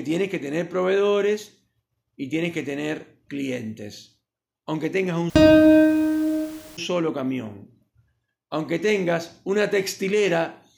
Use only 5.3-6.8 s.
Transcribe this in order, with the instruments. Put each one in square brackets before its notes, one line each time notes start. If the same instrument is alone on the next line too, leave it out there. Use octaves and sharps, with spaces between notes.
[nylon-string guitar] D#4